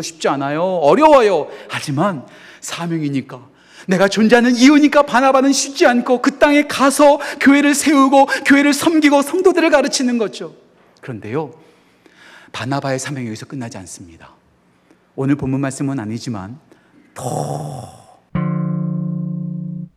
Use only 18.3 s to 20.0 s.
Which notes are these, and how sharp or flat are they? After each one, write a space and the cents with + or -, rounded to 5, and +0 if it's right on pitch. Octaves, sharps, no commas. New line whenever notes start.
D3 +30 F3 +30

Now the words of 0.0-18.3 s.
쉽지 않아요. 어려워요. 하지만 사명이니까 내가 존재하는 이유니까 바나바는 쉬지 않고 그 땅에 가서 교회를 세우고 교회를 섬기고 성도들을 가르치는 거죠. 그런데요, 바나바의 사명이 여기서 끝나지 않습니다. 오늘 본문 말씀은 아니지만 더